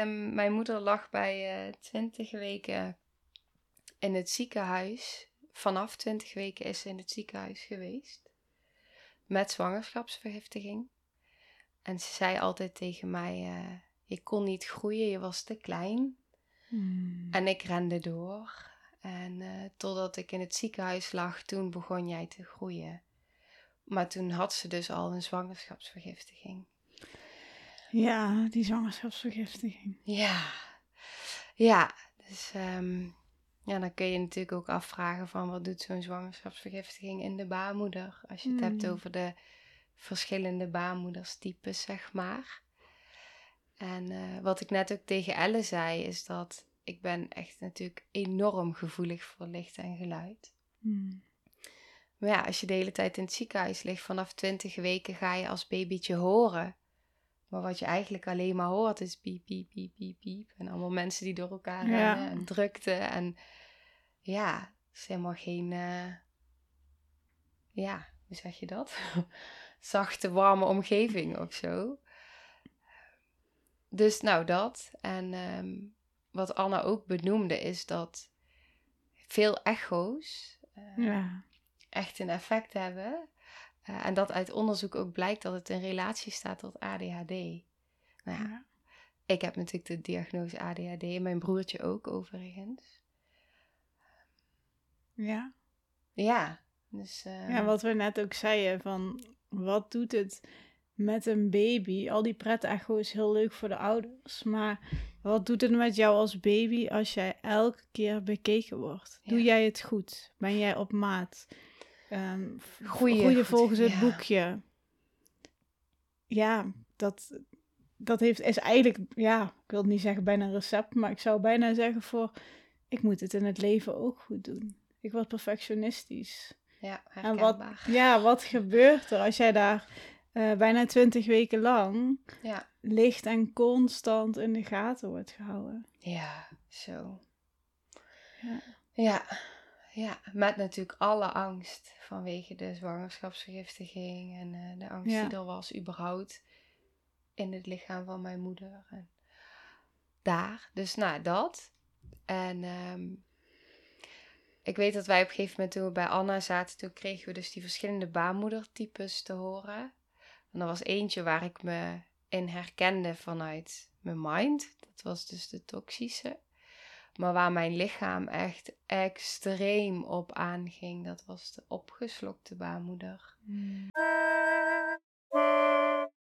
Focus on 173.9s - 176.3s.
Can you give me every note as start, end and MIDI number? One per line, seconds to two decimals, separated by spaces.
173.96 174.93 64
173.96 174.93 75
173.96 174.93 82
173.96 174.93 91
175.32 176.03 62
175.32 176.03 73
175.32 176.03 76
175.32 176.03 84